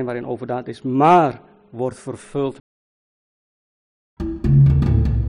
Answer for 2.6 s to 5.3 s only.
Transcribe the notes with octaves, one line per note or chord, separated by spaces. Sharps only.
E4
C#3 A3
D#2 D3
D2 A2
B1